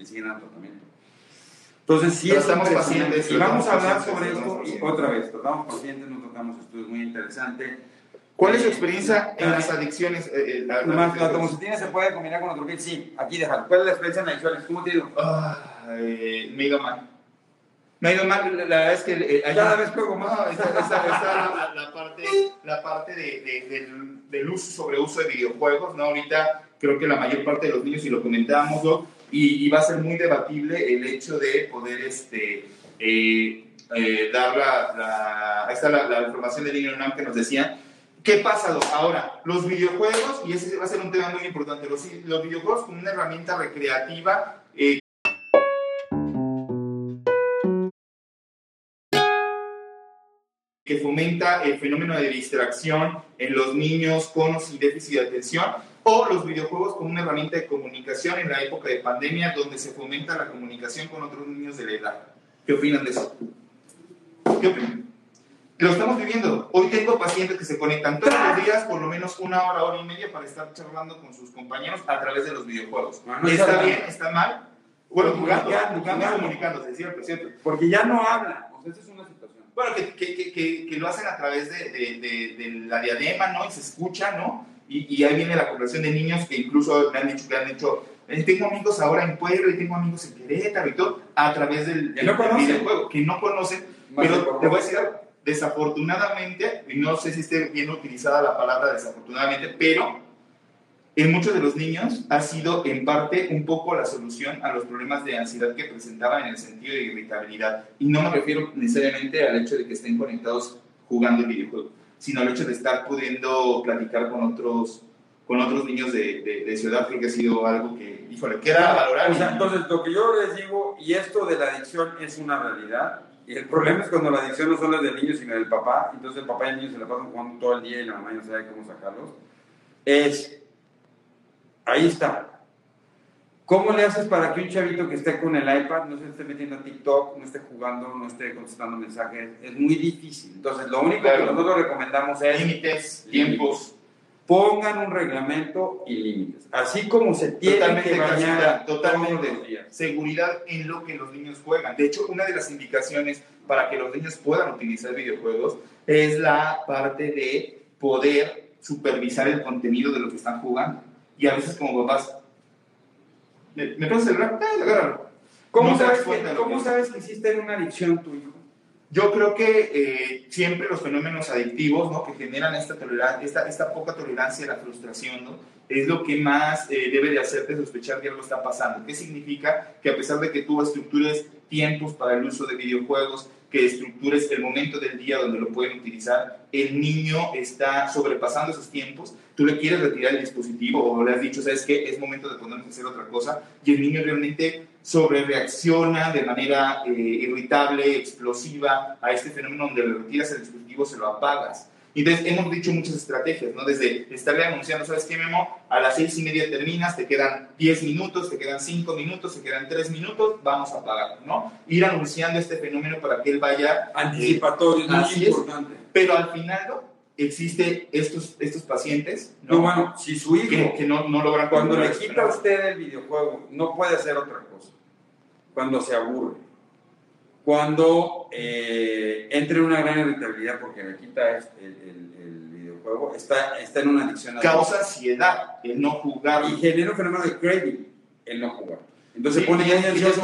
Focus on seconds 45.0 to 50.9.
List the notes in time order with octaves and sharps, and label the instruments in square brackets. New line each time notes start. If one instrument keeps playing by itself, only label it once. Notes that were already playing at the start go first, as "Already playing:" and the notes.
[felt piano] E7
C#5
D2
C3
B2
B4
F#3
[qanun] G#4 F#5 G#5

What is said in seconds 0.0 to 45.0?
siguen dando tratamiento. Entonces, sí Pero estamos pacientes, Y vamos a hablar sobre esto y otra vez, tratamos pacientes, no tocamos estudios muy interesantes. ¿Cuál es su experiencia en las adicciones? eh, eh, la- la- Además, ¿La tomocetina se puede combinar con otro kit? Sí, aquí déjalo. ¿Cuál es la experiencia en adicciones? ¿Cómo te digo? Ah, eh, me. Me ha ido mal, la, verdad es que... eh, hay- Cada vez juego más. Está, está- está la, la parte, la parte de, de- del, del uso, sobre uso de videojuegos, ¿no? Ahorita creo que la mayor parte de los niños, y lo comentábamos, ¿no? y, y va a ser muy debatible el hecho de poder este, eh, eh, dar la, la- Ahí está la, la información de Niño UNAM que nos decía. ¿Qué pasa, Doc? Ahora, los videojuegos, y ese va a ser un tema muy importante, los, los videojuegos como una herramienta recreativa eh,